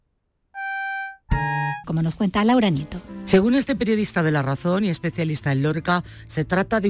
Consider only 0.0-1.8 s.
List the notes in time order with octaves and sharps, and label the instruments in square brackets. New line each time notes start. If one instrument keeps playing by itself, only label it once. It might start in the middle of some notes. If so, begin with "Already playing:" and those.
[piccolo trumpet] G5
[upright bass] D3 D#3 [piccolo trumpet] G#5 [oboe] A#5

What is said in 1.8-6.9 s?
como nos cuenta Laura Nieto. Según este periodista de La Razón y especialista en Lorca, se trata de